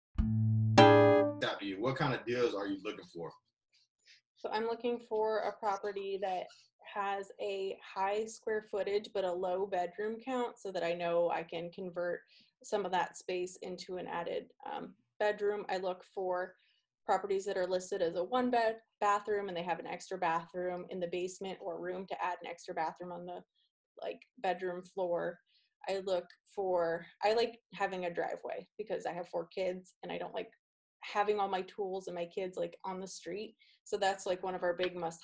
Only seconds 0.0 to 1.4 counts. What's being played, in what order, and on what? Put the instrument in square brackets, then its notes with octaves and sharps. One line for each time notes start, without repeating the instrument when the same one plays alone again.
[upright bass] A2
[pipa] G3 E4 G5 [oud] D4 [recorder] G#4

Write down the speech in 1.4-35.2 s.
out to you? What kind of deals are you looking for? So I'm looking for a property that has a high square footage but a low bedroom count so that I know I can convert some of that space into an added um, bedroom. I look for properties that are listed as a one bed bathroom and they have an extra bathroom in the basement or room to add an extra bathroom on the like bedroom floor. I look for I like having a driveway because I have four kids and I don't like having all my tools and my kids like on the street. So that's like one of our big must